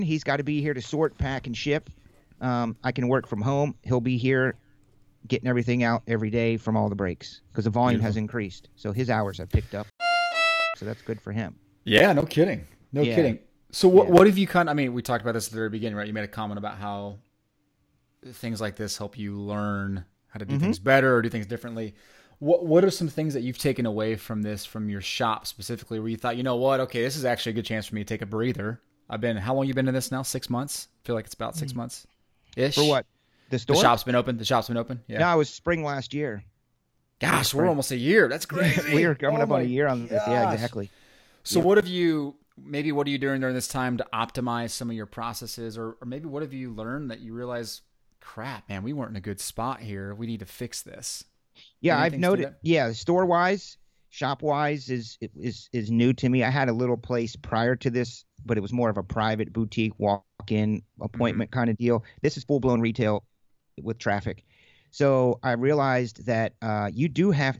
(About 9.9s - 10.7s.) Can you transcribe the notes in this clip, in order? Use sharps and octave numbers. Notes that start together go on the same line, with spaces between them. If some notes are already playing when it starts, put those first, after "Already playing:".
F5
E5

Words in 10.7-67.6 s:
So that's good for him. Yeah. No kidding. No Yeah. kidding. So what Yeah. what have you kind? I mean, we talked about this at the very beginning, right? You made a comment about how things like this help you learn how to do Mm-hmm. things better or do things differently. What what are some things that you've taken away from this from your shop specifically, where you thought, you know what, okay, this is actually a good chance for me to take a breather. I've been how long you been in this now? Six months. I feel like it's about six months. Ish. For what? The The shop's been open. The shop's been open. Yeah. No, it was spring last year. Gosh, we're almost a year. That's crazy. we are coming Oh up on a year on this. Yeah, exactly. So what have you maybe what are you doing during this time to optimize some of your processes or, or maybe what have you learned that you realize crap man we weren't in a good spot here we need to fix this Yeah, I've noted. Yeah, store wise, shop wise is is is new to me. I had a little place prior to this, but it was more of a private boutique walk in appointment Mm-hmm. kind of deal. This is full blown retail with traffic. So I realized that uh, you do have.